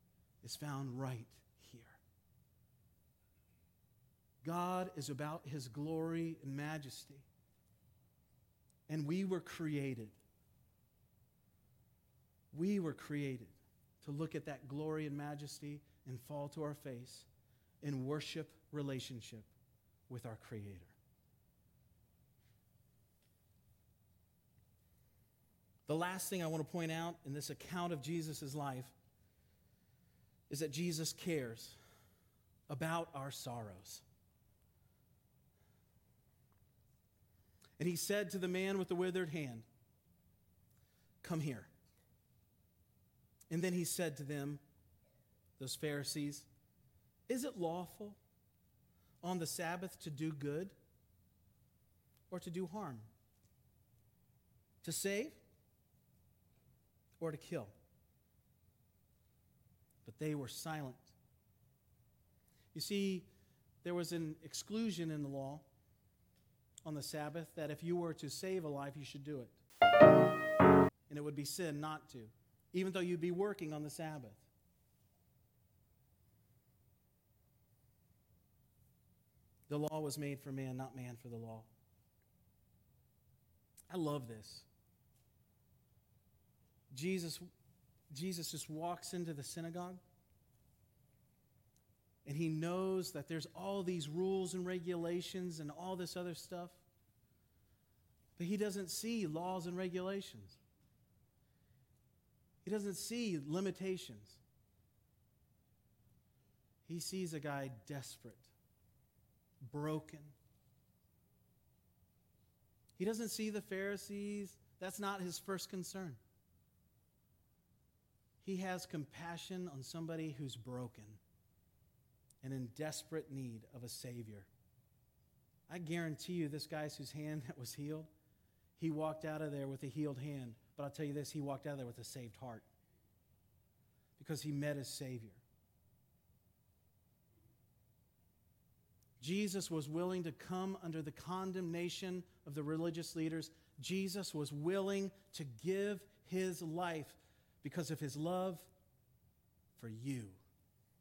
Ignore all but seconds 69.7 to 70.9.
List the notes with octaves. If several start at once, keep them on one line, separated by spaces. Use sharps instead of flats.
F5
D5
C3 D#3 F#3 A3 D#5
F#2 C#3 F#3 A3